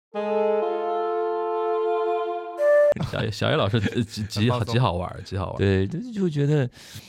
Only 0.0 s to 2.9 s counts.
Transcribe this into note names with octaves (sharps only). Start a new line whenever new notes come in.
G#3 A4
F4
D5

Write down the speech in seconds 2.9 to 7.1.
小小叶老师呃极极好好玩，极好玩。对，就就觉得，